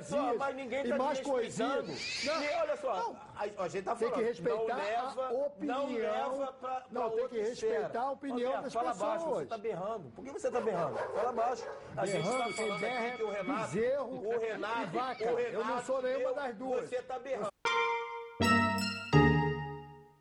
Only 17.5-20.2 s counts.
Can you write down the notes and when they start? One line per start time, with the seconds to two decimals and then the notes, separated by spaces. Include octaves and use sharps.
17.65 A#4 C6 D6
18.40 G2 A#3 E5 A#5 E6 E7
18.78 F6 E7
19.13 D#2 D3 G#4 A#5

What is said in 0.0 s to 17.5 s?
só, coisinhas mas ninguém e tá mais desrespeitando. coisinhas. Nem- olha só, a, a gente tá Tem falando, que respeitar não leva, a opinião. Não leva pra, pra Não, tem que respeitar esfera. a opinião Roberto, das fala baixo, você pessoas. tá berrando. Por que você tá berrando? Fala baixo. A gente Berrando, tá quem falando berra aqui é que o Renato... bezerro o Renato, e vaca. o Eu não sou Renato nenhuma das duas. Você tá berrando.